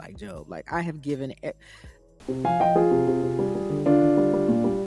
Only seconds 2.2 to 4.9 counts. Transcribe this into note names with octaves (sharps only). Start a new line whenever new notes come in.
C3
F3 F5 G#5
F3 D#5 G5
F3 F4 G#4
C3
C3
C3
G3
G3
D3
D3 D4 F4
D3
G3
G3
A#2
G3